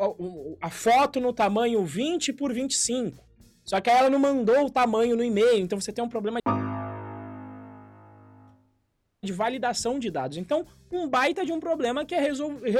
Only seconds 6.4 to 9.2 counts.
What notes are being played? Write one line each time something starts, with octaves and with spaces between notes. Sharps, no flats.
G#1 A#5 D6 D#6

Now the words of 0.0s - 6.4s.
A foto no tamanho 20 por 25. Só que aí ela não mandou o tamanho no e-mail, então você tem um problema